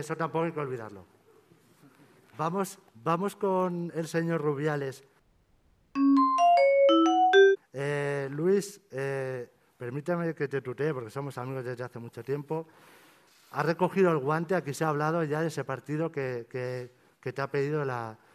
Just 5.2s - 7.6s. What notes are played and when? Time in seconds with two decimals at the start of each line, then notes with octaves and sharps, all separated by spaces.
5.95 C#4
6.17 C6
6.38 F5
6.57 C#5
6.89 E4
7.06 F#5
7.33 G4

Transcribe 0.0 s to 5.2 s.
eso tampoco hay que olvidarlo. Vamos, vamos con el señor Rubiales.